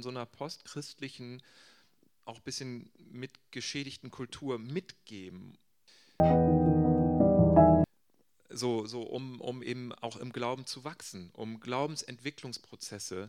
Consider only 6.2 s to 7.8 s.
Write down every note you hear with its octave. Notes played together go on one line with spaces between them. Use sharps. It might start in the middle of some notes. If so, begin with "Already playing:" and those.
Already playing: E2 D#5 G5
B3
D#3
D#3
B3
D#3
G3
E2
D#3 E5 G#5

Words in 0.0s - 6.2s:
so einer postchristlichen, auch ein bisschen mitgeschädigten Kultur mitgeben?